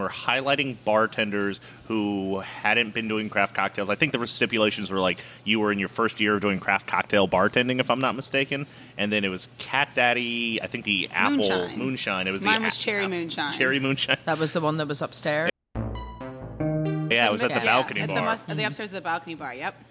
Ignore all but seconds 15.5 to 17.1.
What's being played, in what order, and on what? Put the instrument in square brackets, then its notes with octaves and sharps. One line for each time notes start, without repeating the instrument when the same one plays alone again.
[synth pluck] A#1 A2
B5
C3
A1
[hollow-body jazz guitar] D#3
[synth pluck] G4